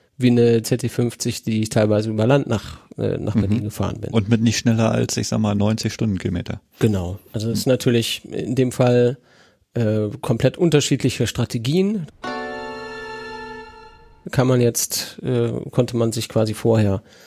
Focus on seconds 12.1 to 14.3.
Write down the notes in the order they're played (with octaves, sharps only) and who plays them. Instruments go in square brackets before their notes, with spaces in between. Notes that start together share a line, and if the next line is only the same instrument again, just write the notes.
[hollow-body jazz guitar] B2 C4 [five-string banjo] F#4 D5 [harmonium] A4 [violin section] A#4 A5 F6